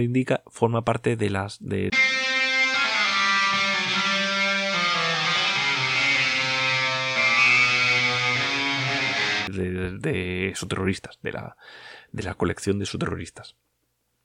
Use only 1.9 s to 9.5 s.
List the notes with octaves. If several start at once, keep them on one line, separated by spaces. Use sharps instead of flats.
C4
C#4
A3
G#3
G3
G3
F#3
F#3
G3
F3
E3
D#3
F3
F#3
G3
C#3
C3
C#3
C3
A#2
B2
C#3
C3
C#3
C3
G2
G#2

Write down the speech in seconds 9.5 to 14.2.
de, esoterroristas, de la, de la colección de esoterroristas.